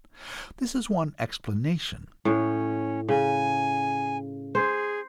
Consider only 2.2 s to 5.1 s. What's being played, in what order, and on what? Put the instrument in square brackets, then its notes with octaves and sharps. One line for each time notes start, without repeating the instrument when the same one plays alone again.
[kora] A2 [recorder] C#4
[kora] C#3 [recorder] G#5
[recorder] G#4 [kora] C5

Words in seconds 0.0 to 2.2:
This is one explanation,